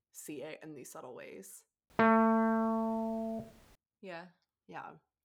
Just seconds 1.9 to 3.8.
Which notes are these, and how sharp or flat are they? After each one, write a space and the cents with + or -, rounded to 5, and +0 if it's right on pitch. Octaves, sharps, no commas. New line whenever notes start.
A3 +30